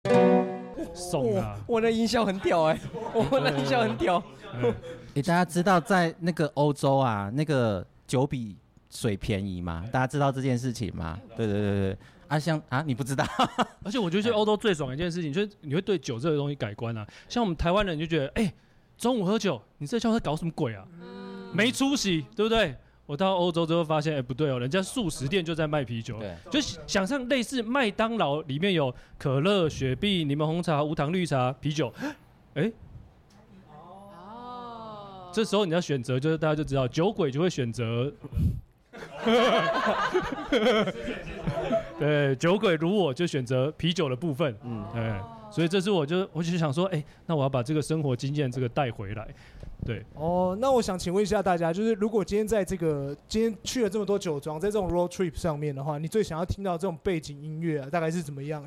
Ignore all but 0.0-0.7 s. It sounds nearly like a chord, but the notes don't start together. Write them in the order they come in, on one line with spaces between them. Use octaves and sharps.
G3 B3 F#3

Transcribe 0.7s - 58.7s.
送啊！我那音效很屌哎，我那音效很屌。哎，大家知道在那个欧洲啊，那个酒比水便宜吗？大家知道这件事情吗？对对对对，啊像啊你不知道，而且我觉得去欧洲最爽的一件事情，就是你会对酒这个东西改观啊。像我们台湾人就觉得，哎，中午喝酒，你这叫他搞什么鬼啊？没出息，对不对？我到欧洲之后发现，哎，不对哦，人家素食店就在卖啤酒，对，就想象类似麦当劳里面有可乐、雪碧、柠檬红茶、无糖绿茶、啤酒，哎，哦，这时候你要选择，就是大家就知道，酒鬼就会选择，对，酒鬼如我就选择啤酒的部分，嗯，哎，所以这是我就我就想说，哎，那我要把这个生活经验这个带回来。对，哦，那我想请问一下大家，就是如果今天在这个今天去了这么多酒庄，在这种 road trip 上面的话，你最想要听到这种背景音乐啊，大概是怎么样？